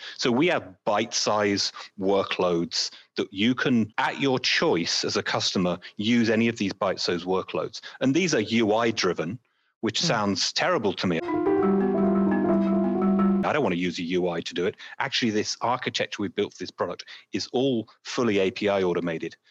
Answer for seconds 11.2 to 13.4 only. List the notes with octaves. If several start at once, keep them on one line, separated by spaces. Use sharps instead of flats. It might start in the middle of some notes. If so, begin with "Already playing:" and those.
Already playing: F4
D#4
F4
D#4 G4
F#4
G3
B3 F#4
G3 E4
F4
G3
D#4
B3
F4
G3 E4
G3
F4
B3
F#4
G3
G3 F4